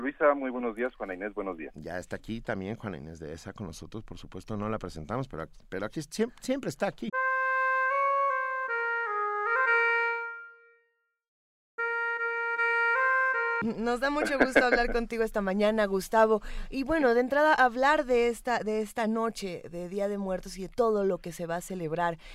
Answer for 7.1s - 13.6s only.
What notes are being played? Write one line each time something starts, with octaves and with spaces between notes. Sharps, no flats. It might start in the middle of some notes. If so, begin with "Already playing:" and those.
C5
C#5
C5
A#4
G#4
A#4
C5
A#4
A#4
A#4
A#4
C5
A#4